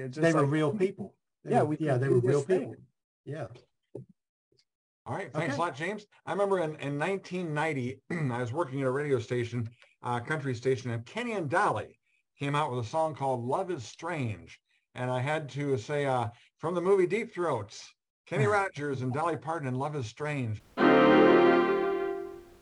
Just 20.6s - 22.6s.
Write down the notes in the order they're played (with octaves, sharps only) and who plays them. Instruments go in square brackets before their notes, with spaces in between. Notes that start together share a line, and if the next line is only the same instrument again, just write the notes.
[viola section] D3 F#3 A3 C4 D#4 F4 G4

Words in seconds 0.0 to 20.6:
It's they were like, real people. They yeah, we, yeah, they were real thing. people. Yeah. All right. Thanks okay. a lot, James. I remember in, in 1990, I was working at a radio station, uh, country station, and Kenny and Dolly came out with a song called Love is Strange. And I had to say, uh, from the movie Deep Throats, Kenny Rogers and Dolly Parton and Love is Strange.